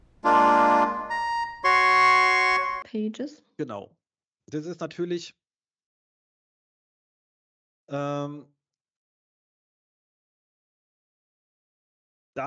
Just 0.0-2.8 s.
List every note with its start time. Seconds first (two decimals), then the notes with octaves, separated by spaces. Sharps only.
0.24 G#3 A#3 D4 F4
1.10 A#5
1.64 F#4 C#5 C6 C#6